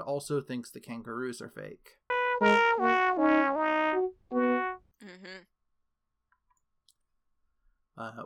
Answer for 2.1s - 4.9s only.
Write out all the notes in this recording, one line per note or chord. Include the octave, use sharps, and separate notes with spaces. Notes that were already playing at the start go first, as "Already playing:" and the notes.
Already playing: B4
G#3 A#4
A#3 F#4
C#4 D#4
D#4
F#4
B3 F#4